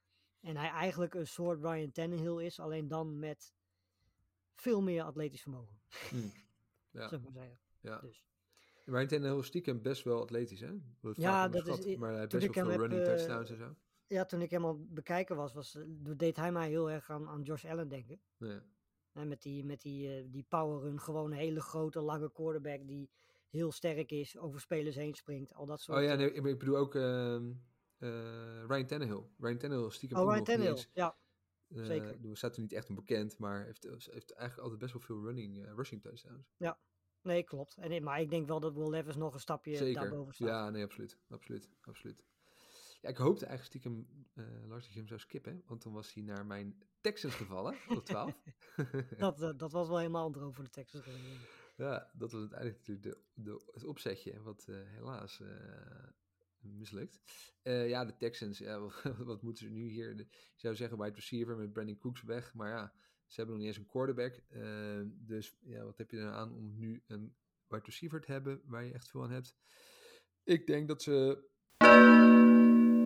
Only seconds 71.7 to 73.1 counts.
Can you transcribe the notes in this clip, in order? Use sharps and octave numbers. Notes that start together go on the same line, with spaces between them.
A#3 D#4 F#4 B4 D5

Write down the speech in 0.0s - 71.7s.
En hij eigenlijk een soort Ryan Tannehill is, alleen dan met veel meer atletisch vermogen, Hm. Ja, ik maar zeggen. ja. Dus. Ryan Tannehill stiekem best wel atletisch, hè? Wordt Ja, dat is- Maar hij heeft best wel veel heb, running eh, touchdowns en zo. Ja, toen ik hem al bekijken was, was eh, deed hij mij heel erg aan, aan Josh Allen denken. Ja. Hè, met die, met die, eh, die power run, gewoon een hele grote, lange quarterback die heel sterk is, over spelers heen springt. Al dat soort Oh ja, nee, ik bedoel ook ehm, eh, Ryan Tannehill. Ryan Tannehill stiekem Oh, Ryan Tannehill, ja. zeker. bedoel, staat er niet echt onbekend, maar heeft, heeft eigenlijk altijd best wel veel running, rushing touchdowns. Nee, klopt. En, maar ik denk wel dat Will Levis nog een stapje Zeker. daarboven staat. Ja, nee, absoluut. Absoluut. Absoluut. Ja, ik hoopte eigenlijk stiekem, eh, Lars, dat je hem zou skippen, want dan was hij naar mijn Texans gevallen, op 12. Dat, eh, dat was wel helemaal droom voor de Texans. Ja, dat was uiteindelijk natuurlijk de, de, het opzetje, wat eh, helaas mislukt. Ja, de Texans, ja, wat, wat moeten ze nu hier? De, je zou zeggen wide receiver met Brandon Cooks weg, maar ja, ze hebben nog niet eens een quarterback. Eh, dus ja, wat heb je er aan om nu een wide receiver te hebben waar je echt veel aan hebt? Ik denk dat ze